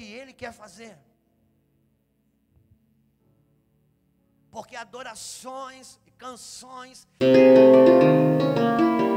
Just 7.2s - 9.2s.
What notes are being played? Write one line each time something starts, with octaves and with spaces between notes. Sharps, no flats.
C3
G#4
A3
D5
F4
D#3
C#4
A#3
E4
G3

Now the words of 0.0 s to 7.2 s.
ele quer fazer. Porque adorações e canções